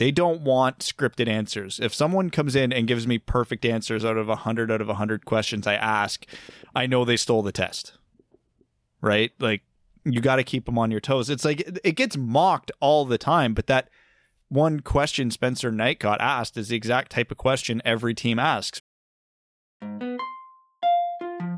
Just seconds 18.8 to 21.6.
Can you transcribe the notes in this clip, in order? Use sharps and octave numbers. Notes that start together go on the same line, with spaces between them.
G#2
B3
C6
F5
F4
F3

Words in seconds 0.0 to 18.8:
They don't want scripted answers. If someone comes in and gives me perfect answers out of a 100 out of a 100 questions I ask, I know they stole the test. Right? Like you got to keep them on your toes. It's like it gets mocked all the time, but that one question Spencer Knight got asked is the exact type of question every team asks.